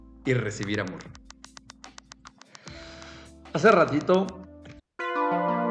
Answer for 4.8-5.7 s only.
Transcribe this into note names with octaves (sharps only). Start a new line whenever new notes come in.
F4 B4
D4
F3
A#3